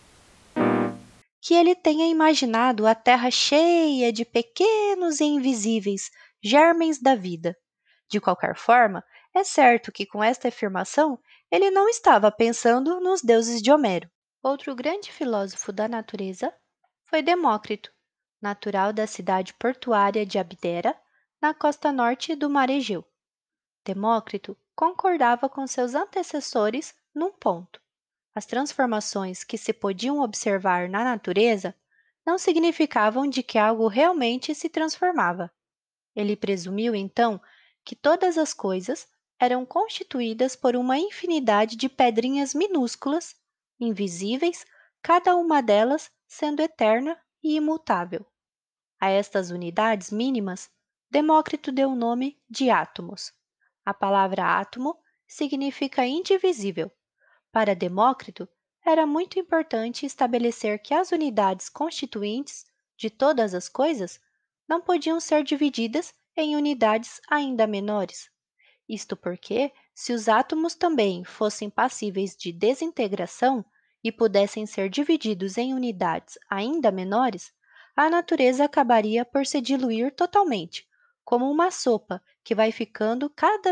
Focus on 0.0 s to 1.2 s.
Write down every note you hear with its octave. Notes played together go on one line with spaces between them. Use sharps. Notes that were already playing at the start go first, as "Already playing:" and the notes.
A#2 G3 B3 D#4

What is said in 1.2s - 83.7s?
que ele tenha imaginado a terra cheia de pequenos e invisíveis germens da vida. De qualquer forma, é certo que com esta afirmação ele não estava pensando nos deuses de Homero. Outro grande filósofo da natureza foi Demócrito, natural da cidade portuária de Abdera, na costa norte do Mar Egeu. Demócrito concordava com seus antecessores num ponto. As transformações que se podiam observar na natureza não significavam de que algo realmente se transformava. Ele presumiu, então, que todas as coisas eram constituídas por uma infinidade de pedrinhas minúsculas, invisíveis, cada uma delas sendo eterna e imutável. A estas unidades mínimas, Demócrito deu o nome de átomos. A palavra átomo significa indivisível. Para Demócrito, era muito importante estabelecer que as unidades constituintes de todas as coisas não podiam ser divididas em unidades ainda menores. Isto porque, se os átomos também fossem passíveis de desintegração e pudessem ser divididos em unidades ainda menores, a natureza acabaria por se diluir totalmente, como uma sopa que vai ficando cada